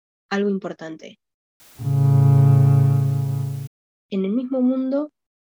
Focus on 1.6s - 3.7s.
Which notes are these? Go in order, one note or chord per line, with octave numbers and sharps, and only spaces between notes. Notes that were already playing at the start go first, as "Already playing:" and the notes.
A2 C#3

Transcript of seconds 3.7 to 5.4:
En el mismo mundo